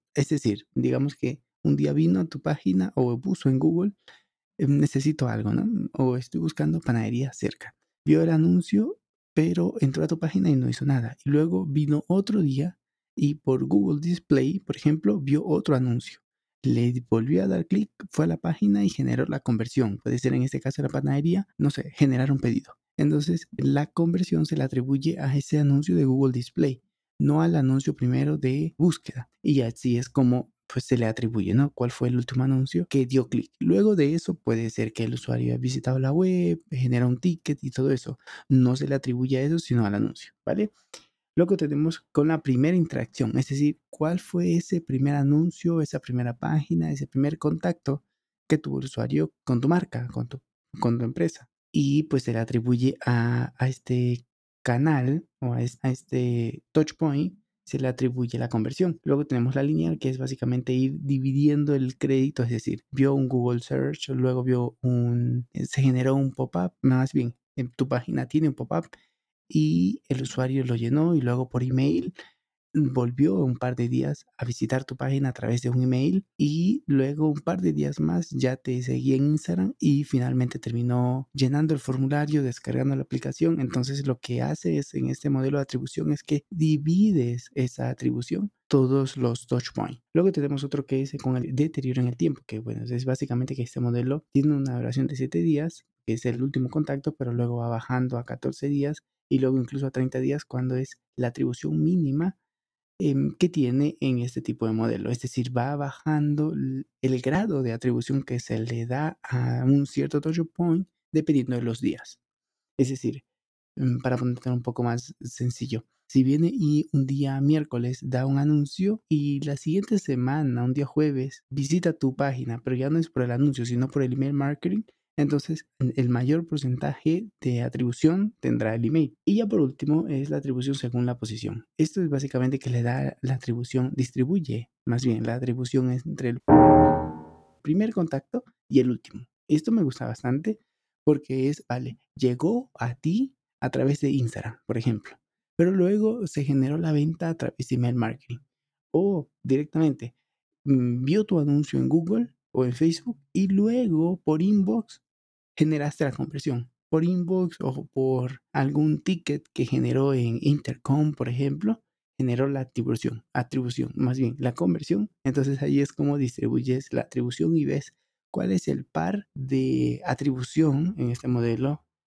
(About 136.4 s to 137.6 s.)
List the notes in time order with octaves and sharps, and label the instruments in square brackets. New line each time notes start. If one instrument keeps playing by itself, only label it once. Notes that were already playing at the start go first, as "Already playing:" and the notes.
[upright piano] E1 D#2 D#3